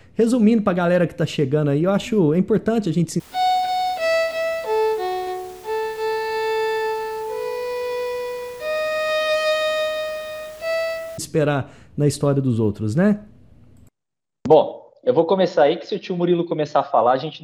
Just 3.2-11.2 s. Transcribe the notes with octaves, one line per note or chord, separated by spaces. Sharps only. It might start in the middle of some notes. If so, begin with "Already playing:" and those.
F#5
F#5
E5
E5
A4
F#4
A4
A4
B4
D#5
E5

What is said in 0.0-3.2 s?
resumindo para a galera que está chegando aí, eu acho é importante a gente se